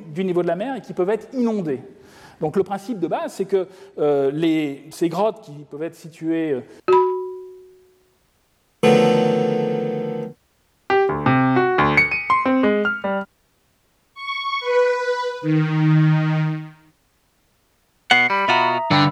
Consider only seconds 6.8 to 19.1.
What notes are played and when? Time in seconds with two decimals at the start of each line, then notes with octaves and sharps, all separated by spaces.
6.88 F#4 B5
8.83 D3 D#3 F3 F#3 A3 B3
10.90 G4
11.09 D2
11.26 C3
11.56 F#4
11.78 D2
11.97 C#7
12.11 D#7
12.30 C6
12.46 C4
12.63 G#3
12.85 F6
13.04 G3
14.14 C#6
14.60 B4
15.41 D#3
18.11 B2 B3 F#5 C7 C#7
18.30 G3 B5
18.48 B2 F4 F#4 E5 A#5 D#6
18.91 G2 D3 G5 B5 E6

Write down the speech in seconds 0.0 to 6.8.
niveau de la mer et qui peuvent être inondées. Donc le principe de base, c'est que euh, ces grottes qui peuvent être situées